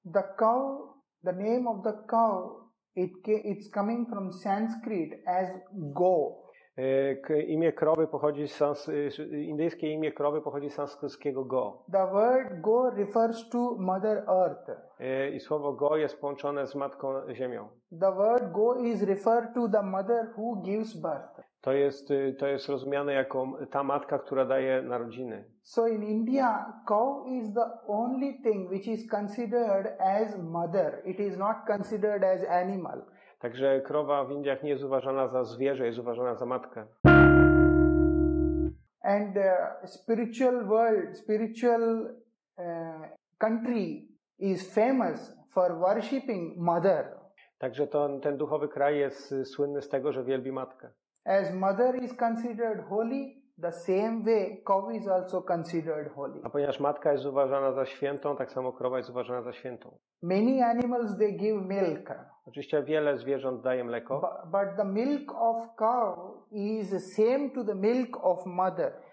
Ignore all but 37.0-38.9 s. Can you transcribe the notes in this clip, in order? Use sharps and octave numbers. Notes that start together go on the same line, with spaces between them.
C#2 D#4 F4 F6